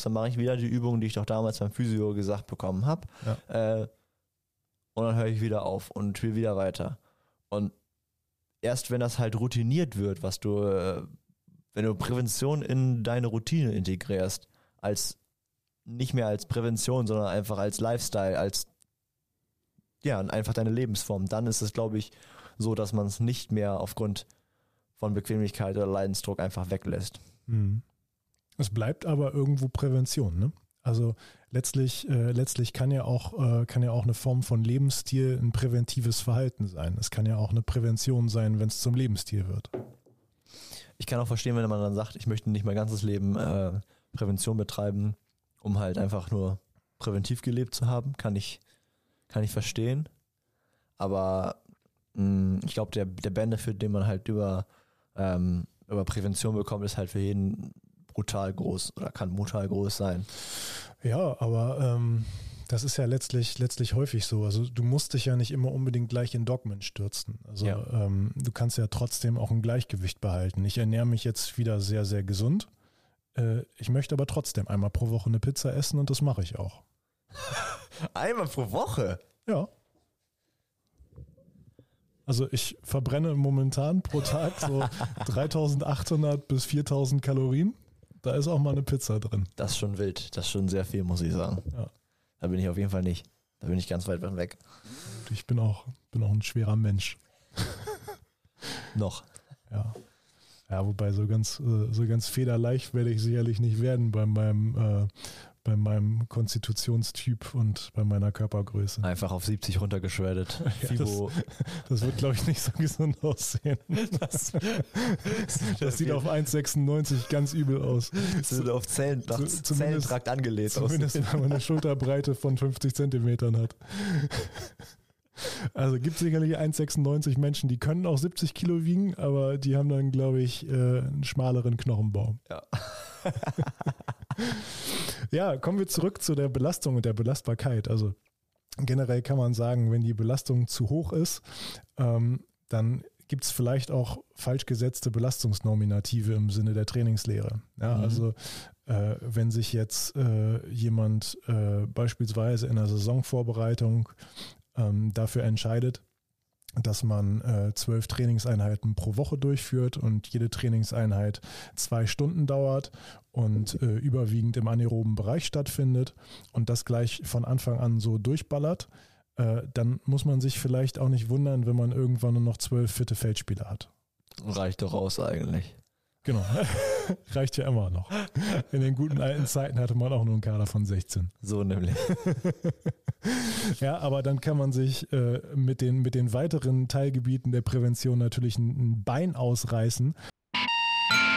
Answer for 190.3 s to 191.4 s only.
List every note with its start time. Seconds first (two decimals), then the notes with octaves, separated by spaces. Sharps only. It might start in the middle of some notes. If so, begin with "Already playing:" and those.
190.54 G#3 B3
190.68 E2 A#5
191.11 A3 C4 F6 D7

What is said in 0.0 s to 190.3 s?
Dann mache ich wieder die Übung, die ich doch damals beim Physio gesagt bekommen habe. Ja. Äh, und dann höre ich wieder auf und spiele wieder weiter. Und erst wenn das halt routiniert wird, was du, äh, wenn du Prävention in deine Routine integrierst, als nicht mehr als Prävention, sondern einfach als Lifestyle, als ja, einfach deine Lebensform, dann ist es, glaube ich, so, dass man es nicht mehr aufgrund von Bequemlichkeit oder Leidensdruck einfach weglässt. Mhm. Es bleibt aber irgendwo Prävention, ne? Also letztlich, äh, letztlich kann ja auch äh, kann ja auch eine Form von Lebensstil ein präventives Verhalten sein. Es kann ja auch eine Prävention sein, wenn es zum Lebensstil wird. Ich kann auch verstehen, wenn man dann sagt, ich möchte nicht mein ganzes Leben äh, Prävention betreiben, um halt einfach nur präventiv gelebt zu haben, kann ich kann ich verstehen. Aber mh, mm, ich glaube, der der Benefit, den man halt über ähm, über Prävention bekommt, ist halt für jeden brutal groß oder kann brutal groß sein. Ja, aber ähm, das ist ja letztlich, letztlich häufig so. Also du musst dich ja nicht immer unbedingt gleich in Dogmen stürzen. Also ja. ähm, du kannst ja trotzdem auch ein Gleichgewicht behalten. Ich ernähre mich jetzt wieder sehr, sehr gesund. Äh, ich möchte aber trotzdem einmal pro Woche eine Pizza essen und das mache ich auch. einmal pro Woche? Ja. Also ich verbrenne momentan pro Tag so 3800 bis 4000 Kalorien. Da ist auch mal eine Pizza drin. Das ist schon wild. Das ist schon sehr viel, muss ich sagen. Ja. Da bin ich auf jeden Fall nicht. Da bin ich ganz weit weg. Ich bin auch, bin auch ein schwerer Mensch. Noch. Ja. Ja, wobei so ganz, äh, so ganz federleicht werde ich sicherlich nicht werden bei meinem, äh, bei meinem Konstitutionstyp und bei meiner Körpergröße. Einfach auf 70 runtergeschreddet. Ja, das, das, wird, glaube ich, nicht so gesund aussehen. Das, das sieht auf 1,96 ganz übel aus. Das wird auf Zellen, Zellentrakt angelegt Zumindest, wenn man eine Schulterbreite von 50 Zentimetern hat. Also gibt es sicherlich 1,96 Menschen, die können auch 70 Kilo wiegen, aber die haben dann, glaube ich, äh, einen schmaleren Knochenbau. Ja. ja, kommen wir zurück zu der Belastung und der Belastbarkeit. Also generell kann man sagen, wenn die Belastung zu hoch ist, ähm, dann gibt es vielleicht auch falsch gesetzte Belastungsnominative im Sinne der Trainingslehre. Ja, mhm. Also äh, wenn sich jetzt äh, jemand äh, beispielsweise in der Saisonvorbereitung ähm, dafür entscheidet, dass man äh, zwölf Trainingseinheiten pro Woche durchführt und jede Trainingseinheit zwei Stunden dauert und äh, überwiegend im anaeroben Bereich stattfindet und das gleich von Anfang an so durchballert, äh, dann muss man sich vielleicht auch nicht wundern, wenn man irgendwann nur noch zwölf fitte Feldspieler hat. Reicht doch aus eigentlich. Genau. Reicht ja immer noch. In den guten alten Zeiten hatte man auch nur einen Kader von 16. So nämlich. ja, aber dann kann man sich äh, mit, den, mit den weiteren Teilgebieten der Prävention natürlich ein, ein Bein ausreißen,